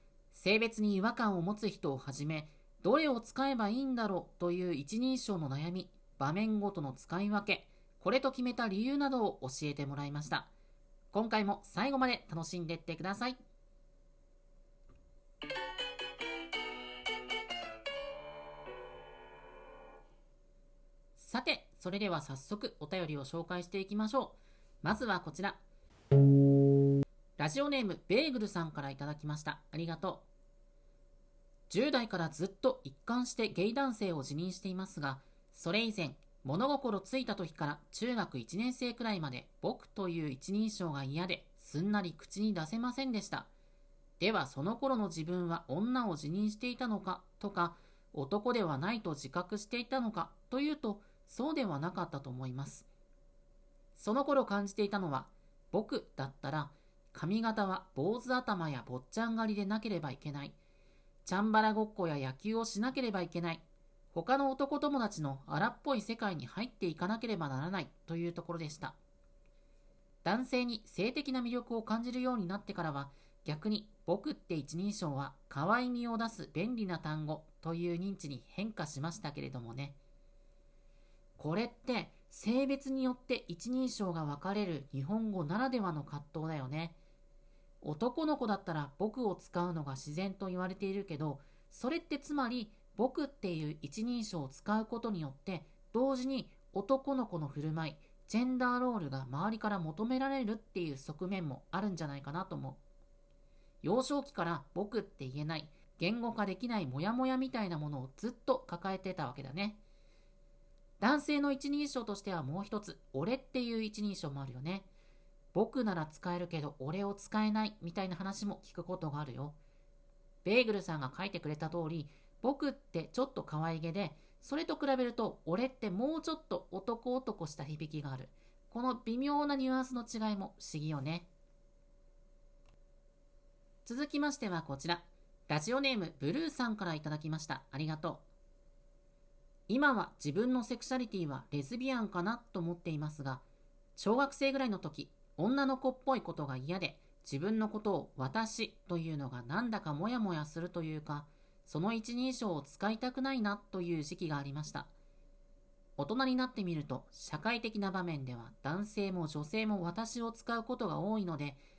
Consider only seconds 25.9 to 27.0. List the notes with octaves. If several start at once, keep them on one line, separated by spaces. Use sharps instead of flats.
C#3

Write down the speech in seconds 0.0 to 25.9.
性別に違和感を持つ人をはじめ、どれを使えばいいんだろうという一人称の悩み、場面ごとの使い分け、これと決めた理由などを教えてもらいました。今回も最後まで楽しんでいってください。さて、それでは早速お便りを紹介していきましょう。まずはこちら。